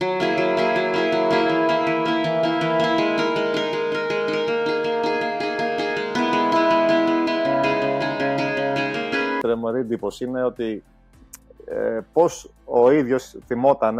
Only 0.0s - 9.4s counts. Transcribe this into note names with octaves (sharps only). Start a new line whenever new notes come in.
F#3
A#3 E4 G#4
F#3
A#3 E4 G#4
F#3
A#3 E4 G#4
F#3
A#3 E4 G#4
E3
A#3 E4
E3
A#3 E4
E3
A#3 E4
E3
A#3 E4
G#3
D#4 A#4
G#3
D#4 A#4
G#3
D#4 A#4
G#3
D#4
A#4
A#3
D#4 G#4
A#3
D#4 G#4
A#3
D#4 G#4
A#3
D#4 G#4
G#3
B3 E4
G#3
B3 E4
G#3
B3 E4
G#3
B3 E4
C#3
G#3 D#4 G#4
C#3
G#3 D#4 G#4
C#3
G#3 D#4 G#4
C#3
G#3 D#4 G#4
A#3
C#4 G#4 B4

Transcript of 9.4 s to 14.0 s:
τρεμερή εντύπωση είναι ότι ε, πώς ο ίδιος θυμόταν